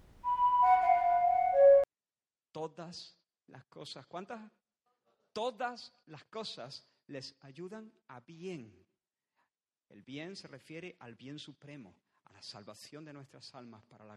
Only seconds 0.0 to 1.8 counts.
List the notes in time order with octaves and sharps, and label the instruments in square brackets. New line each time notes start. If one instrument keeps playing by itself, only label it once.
[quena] B5
F#5
F5
F#5
C#5